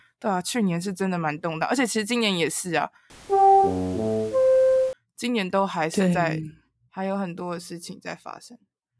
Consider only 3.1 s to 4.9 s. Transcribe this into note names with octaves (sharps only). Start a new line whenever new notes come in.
G4
F#2
A2
C5